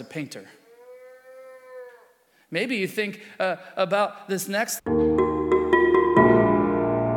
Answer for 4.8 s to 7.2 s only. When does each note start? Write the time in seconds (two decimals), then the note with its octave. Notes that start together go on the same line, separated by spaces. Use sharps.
4.86 D#2 D#3 A#3 D#4
5.18 F#4
5.52 F#4
5.73 F4
5.95 F#4
6.17 A#1 A#2 G#3 F4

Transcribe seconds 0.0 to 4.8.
painter. Maybe you think uh, about this next